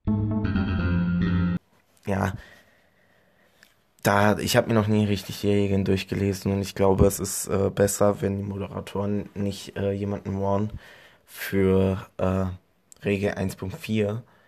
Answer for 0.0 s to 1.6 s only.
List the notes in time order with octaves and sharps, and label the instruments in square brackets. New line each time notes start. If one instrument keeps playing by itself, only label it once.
[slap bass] G#2 [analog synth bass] A3
[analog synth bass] A3
[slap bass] F#2
[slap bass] F2 [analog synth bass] G3
[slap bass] F#2
[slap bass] F2 [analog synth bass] F3
[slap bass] G2
F#2